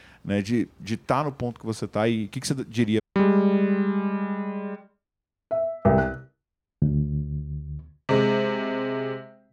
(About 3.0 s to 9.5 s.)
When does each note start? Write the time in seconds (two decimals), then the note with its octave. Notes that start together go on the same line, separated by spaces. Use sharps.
3.16 G3 G#3
5.51 E5
5.85 C2
5.98 F#6
6.82 D2
8.09 C3 G#3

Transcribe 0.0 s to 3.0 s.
né, de estar tá no ponto que você está e o que, que, você diria